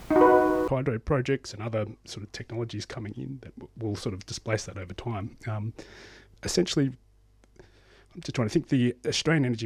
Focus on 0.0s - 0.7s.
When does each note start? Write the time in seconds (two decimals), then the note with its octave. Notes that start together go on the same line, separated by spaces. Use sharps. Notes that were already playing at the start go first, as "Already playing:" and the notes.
0.11 D#4
0.16 F#4
0.21 B4